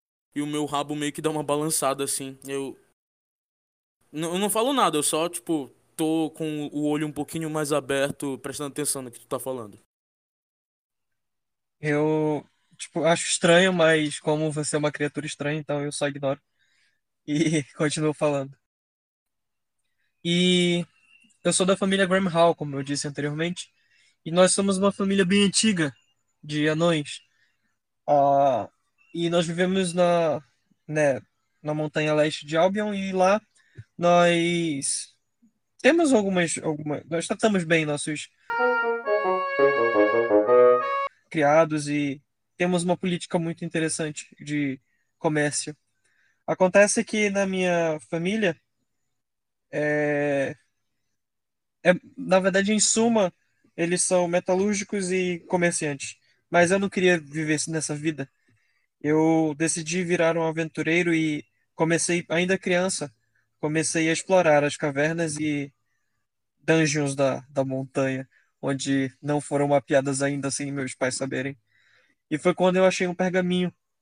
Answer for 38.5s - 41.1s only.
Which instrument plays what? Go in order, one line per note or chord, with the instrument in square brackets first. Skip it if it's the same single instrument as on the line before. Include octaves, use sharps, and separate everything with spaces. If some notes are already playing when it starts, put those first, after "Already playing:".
Already playing: [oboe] A#4
[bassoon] B3
A#3
[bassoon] G#3 [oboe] C#5
[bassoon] F#3
C#3
A#2
G#2
A#2
G#2
[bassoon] B2 [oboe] D#5
[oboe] C#5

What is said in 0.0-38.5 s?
e o meu rabo meio que dá uma balançada assim. Eu. Eu não falo nada, eu só, tipo, tô com o olho um pouquinho mais aberto, prestando atenção no que tu tá falando. Eu, tipo, acho estranho, mas como você é uma criatura estranha, então eu só ignoro e continuo falando. E eu sou da família Graham Hall, como eu disse anteriormente, e nós somos uma família bem antiga de anões. Ah, e nós vivemos na, né, na montanha leste de Albion e lá nós temos algumas, alguma, nós tratamos bem nossos